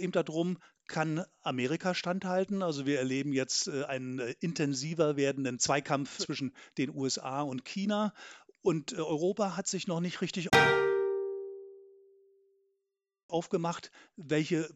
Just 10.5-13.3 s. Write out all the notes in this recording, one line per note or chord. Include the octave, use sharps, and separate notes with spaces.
G4 A#4